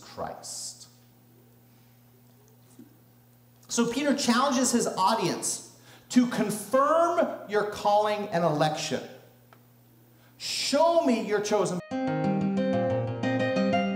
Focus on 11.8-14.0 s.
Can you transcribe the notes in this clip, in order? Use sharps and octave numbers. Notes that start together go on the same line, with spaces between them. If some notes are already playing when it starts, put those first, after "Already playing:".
Already playing: D#5
C4
D#3
G3
G3
C4
A#2
A#2
A#2
C4 D#5
C4 D#5
G3 D#5
G3 F5